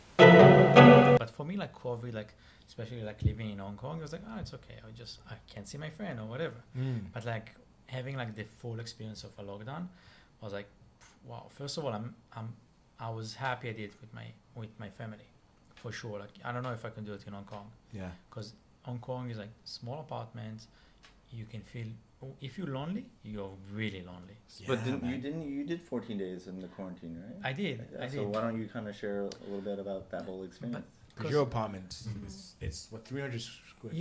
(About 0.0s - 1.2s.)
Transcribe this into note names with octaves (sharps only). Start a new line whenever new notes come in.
F3 E4 A4 B4 A#5 B5
C#3 F#3
C#3 B3 C#4 D4 G#4 B4